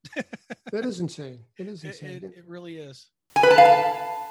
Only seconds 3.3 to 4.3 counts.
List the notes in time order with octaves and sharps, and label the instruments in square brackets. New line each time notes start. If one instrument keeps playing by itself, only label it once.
[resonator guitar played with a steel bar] G#5
B4
A5
F5
A5